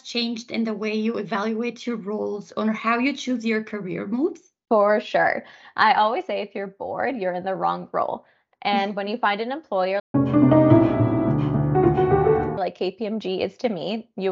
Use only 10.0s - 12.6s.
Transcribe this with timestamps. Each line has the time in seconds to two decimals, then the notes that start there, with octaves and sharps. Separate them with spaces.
10.14 F1 C#4
10.33 D4
10.42 C3
10.51 D#4
10.70 B1 E4
10.99 B1
11.27 D2
11.54 D2
11.75 F#4
11.83 D#2 F4
11.97 F#4
12.11 D#2 G4
12.25 A4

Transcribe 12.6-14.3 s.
like KPMG is to me, you